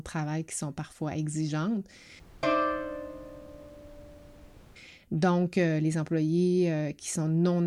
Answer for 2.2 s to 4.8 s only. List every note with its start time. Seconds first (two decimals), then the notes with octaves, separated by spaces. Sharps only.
2.43 D4 D#4 C5 D5 E5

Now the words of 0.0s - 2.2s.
travail qui sont parfois exigeantes.